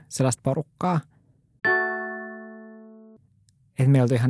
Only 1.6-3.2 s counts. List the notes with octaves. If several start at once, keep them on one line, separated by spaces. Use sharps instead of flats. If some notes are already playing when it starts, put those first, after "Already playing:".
A3 F#4 A6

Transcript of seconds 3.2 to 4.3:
että me ei oltu ihan